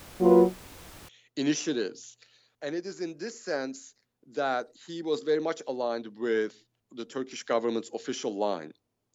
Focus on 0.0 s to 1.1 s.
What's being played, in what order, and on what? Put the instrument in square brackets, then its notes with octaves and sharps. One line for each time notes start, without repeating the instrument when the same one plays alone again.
[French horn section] F#3 A#3 F4 B4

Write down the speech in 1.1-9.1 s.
initiatives. And it is in this sense that he was very much aligned with the Turkish government's official line.